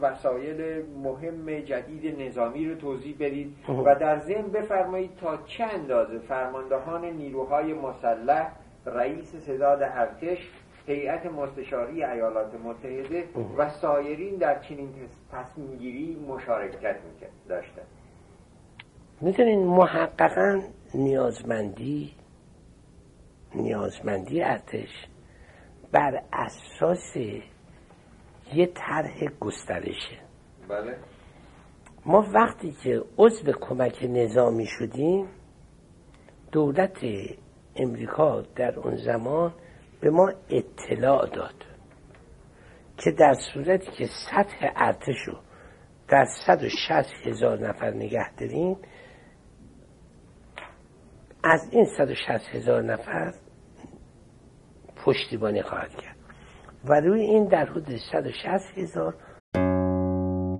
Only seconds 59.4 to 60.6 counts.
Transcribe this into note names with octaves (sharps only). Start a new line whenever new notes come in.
F#2